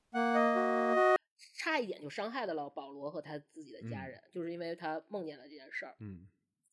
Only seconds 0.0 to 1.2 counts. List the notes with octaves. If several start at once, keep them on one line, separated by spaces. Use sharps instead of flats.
A#3 F#5
D#5
F#4
F#4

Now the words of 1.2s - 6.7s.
差一点就伤害到了保罗和他自己的家嗯。人，就是因为他梦见了这件事儿。嗯。